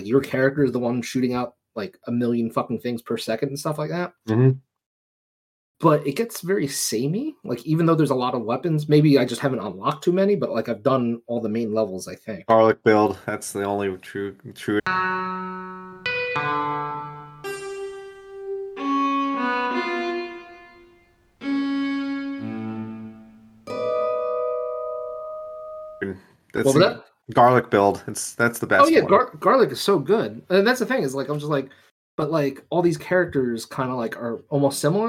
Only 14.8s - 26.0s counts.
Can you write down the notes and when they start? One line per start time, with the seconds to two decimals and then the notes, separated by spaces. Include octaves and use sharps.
14.86 F#3
16.06 B4
16.36 D3
17.44 G4
18.77 C#4
19.37 B3
19.73 F4
21.41 C#4
22.39 A2
23.67 B4 D5 D#5 D6 D#6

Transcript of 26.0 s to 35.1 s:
and That's What was the- that? Garlic build. It's that's the best. Oh yeah, gar- garlic is so good, and that's the thing is like I'm just like, but like all these characters kind of like are almost similar.